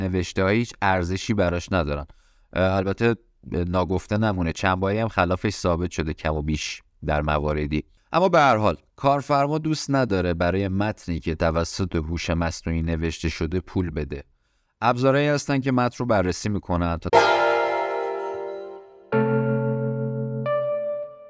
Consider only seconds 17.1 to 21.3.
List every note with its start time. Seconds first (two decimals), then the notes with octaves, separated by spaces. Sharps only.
17.13 G3 F4 A#4 C5 E5 G#5
19.12 C3 A3 A4 C#5 F6
20.46 D5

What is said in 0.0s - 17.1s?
نوشته هیچ ارزشی براش ندارن. البته ناگفته نمونه چند باری هم خلافش ثابت شده کم و بیش در مواردی. اما به هر حال کارفرما دوست نداره برای متنی که توسط هوش مصنوعی نوشته شده پول بده. ابزارهایی هستن که متن رو بررسی می‌کنن تا